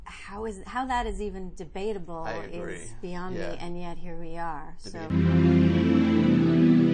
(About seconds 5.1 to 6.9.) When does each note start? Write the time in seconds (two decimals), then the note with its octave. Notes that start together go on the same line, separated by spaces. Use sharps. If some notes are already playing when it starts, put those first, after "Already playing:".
Already playing: F2 E3 G3 C4
5.27 F4
5.56 F2 E3 A3 C4 E4
5.85 D4
6.13 C3 E3 G3 B3 E4